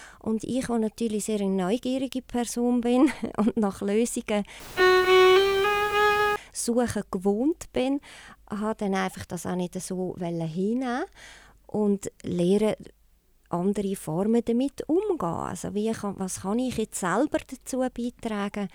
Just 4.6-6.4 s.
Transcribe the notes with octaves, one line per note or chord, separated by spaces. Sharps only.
F#4
F#4
G4
G#4
G#4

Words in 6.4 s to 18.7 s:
suchen gewohnt bin, habe dann einfach das auch nicht so hinnehmen und lernen andere Formen damit umgehen. Also wie kann, was kann ich jetzt selber dazu beitragen,